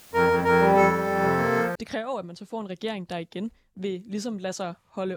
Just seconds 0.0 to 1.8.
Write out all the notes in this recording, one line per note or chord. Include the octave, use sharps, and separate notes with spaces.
F2 A#4
F2
F2 A#4
G3
F2 A4
G3
F2
C3
A#3
F3